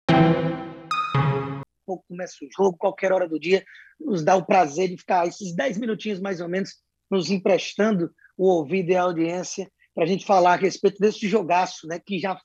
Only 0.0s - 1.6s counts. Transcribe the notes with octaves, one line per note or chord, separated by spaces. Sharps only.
E3 C4
D#6
C#3